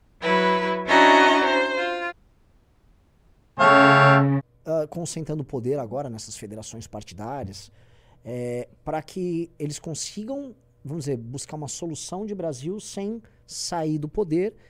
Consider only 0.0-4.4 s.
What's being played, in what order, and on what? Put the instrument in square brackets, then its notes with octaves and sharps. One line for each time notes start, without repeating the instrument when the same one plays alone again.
[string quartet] F#3 E4 B4
C#4 D4 E4 F#4 D#5 A#5
C5
F4
[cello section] C#3 [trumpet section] A3 F5 G5 [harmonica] A4 C#5